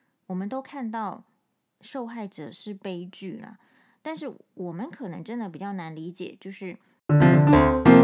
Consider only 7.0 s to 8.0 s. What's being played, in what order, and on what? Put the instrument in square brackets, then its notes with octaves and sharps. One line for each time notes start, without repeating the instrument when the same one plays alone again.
[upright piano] D3
[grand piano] C3 F3
[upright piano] D3
D4
[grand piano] D2 [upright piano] C4
[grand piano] C3 F3 C4 [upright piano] A#3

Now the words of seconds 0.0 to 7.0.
我们都看到受害者是悲剧了，但是我们可能真的比较难理解，就是